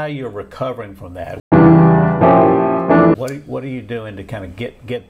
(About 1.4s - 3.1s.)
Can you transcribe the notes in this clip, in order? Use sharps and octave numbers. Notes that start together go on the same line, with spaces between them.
E2 C#3 E3 G3 D4
A#2 F3 C#4 E4 G4
F2 E3 A3 D4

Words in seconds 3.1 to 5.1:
What are, what are you doing to kind of get get